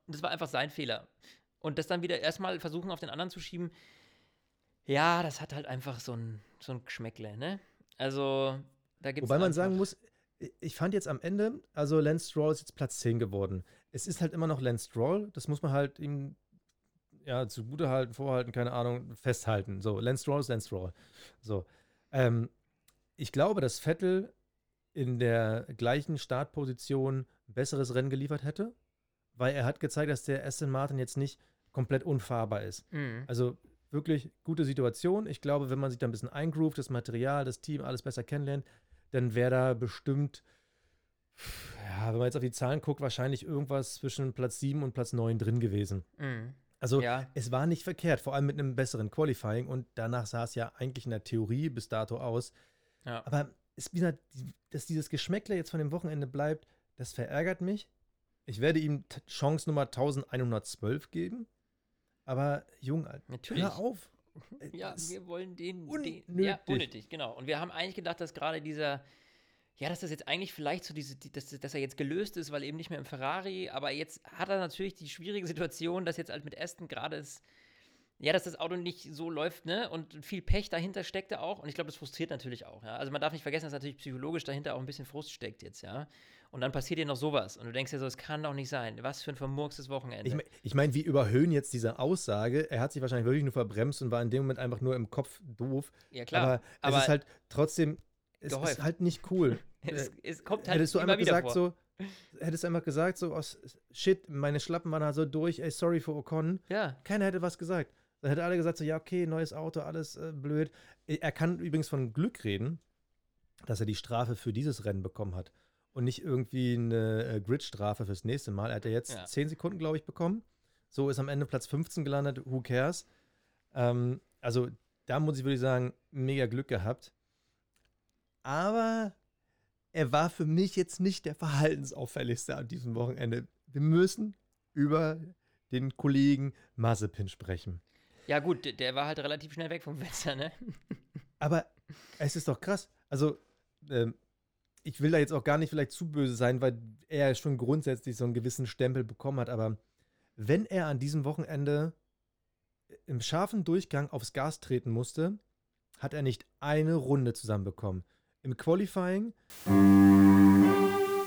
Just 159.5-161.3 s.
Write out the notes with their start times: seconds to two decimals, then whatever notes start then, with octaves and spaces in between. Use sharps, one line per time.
159.67 G2
160.65 G4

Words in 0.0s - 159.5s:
Das war einfach sein Fehler. Und das dann wieder erstmal versuchen, auf den anderen zu schieben, ja, das hat halt einfach so ein, so ein Geschmäckle, ne? Also, da gibt es. Wobei man sagen muss, ich fand jetzt am Ende, also Lance Stroll ist jetzt Platz 10 geworden. Es ist halt immer noch Lance Stroll, das muss man halt ihm ja, zugute halten, vorhalten, keine Ahnung, festhalten. So, Lance Stroll ist Lance Stroll. So. Ähm, ich glaube, dass Vettel in der gleichen Startposition ein besseres Rennen geliefert hätte, weil er hat gezeigt, dass der Aston Martin jetzt nicht komplett unfahrbar ist. Mhm. Also wirklich gute Situation. Ich glaube, wenn man sich da ein bisschen eingroovt, das Material, das Team, alles besser kennenlernt, dann wäre da bestimmt, ja, wenn man jetzt auf die Zahlen guckt, wahrscheinlich irgendwas zwischen Platz 7 und Platz 9 drin gewesen. Mhm. Also Ja. es war nicht verkehrt, vor allem mit einem besseren Qualifying und danach sah es ja eigentlich in der Theorie bis dato aus. Ja. Aber es, wie gesagt, dass dieses Geschmäckle jetzt von dem Wochenende bleibt, das verärgert mich. Ich werde ihm Chance Nummer 1112 geben. Aber Jung, Alter, Natürlich. hör auf. Ja, Es- wir wollen den, den. unnötig. Ja, unnötig, genau. Und wir haben eigentlich gedacht, dass gerade dieser. Ja, dass das jetzt eigentlich vielleicht so diese, die- dass, dass er jetzt gelöst ist, weil eben nicht mehr im Ferrari, aber jetzt hat er natürlich die schwierige Situation, dass jetzt halt mit Aston gerade ist, ja, dass das Auto nicht so läuft, ne? Und viel Pech dahinter steckte auch. Und ich glaube, das frustriert natürlich auch, ja. Also man darf nicht vergessen, dass natürlich psychologisch dahinter auch ein bisschen Frust steckt jetzt, ja. Und dann passiert dir noch sowas. Und du denkst dir so, es kann doch nicht sein. Was für ein vermurkstes Wochenende. Ich, mein- ich meine, wir überhöhen jetzt diese Aussage. Er hat sich wahrscheinlich wirklich nur verbremst und war in dem Moment einfach nur im Kopf doof. ja, klar. Aber, Aber es ist halt trotzdem, es Gehäuft. ist halt nicht cool. es, es kommt halt hättest du wieder gesagt vor. so, hättest du einfach gesagt so, oh, shit, meine Schlappen waren halt so durch, ey, sorry für Ocon. Ja. Keiner hätte was gesagt. Dann hätte alle gesagt so, ja, okay, neues Auto, alles äh, blöd. Er kann übrigens von Glück reden, dass er die Strafe für dieses Rennen bekommen hat und nicht irgendwie eine äh, Gridstrafe fürs nächste Mal. Er hat ja jetzt Ja. 10 Sekunden, glaube ich, bekommen. So ist am Ende Platz 15 gelandet. Who cares? Ähm, also da muss ich wirklich sagen, mega Glück gehabt. Aber er war für mich jetzt nicht der verhaltensauffälligste an diesem Wochenende. Wir müssen über den Kollegen Mazepin sprechen. Ja, gut, der- war halt relativ schnell weg vom Fenster, ne? Aber es ist doch krass. Also, ähm, ich will da jetzt auch gar nicht vielleicht zu böse sein, weil er schon grundsätzlich so einen gewissen Stempel bekommen hat. Aber wenn er an diesem Wochenende im scharfen Durchgang aufs Gas treten musste, hat er nicht eine Runde zusammenbekommen. Im Qualifying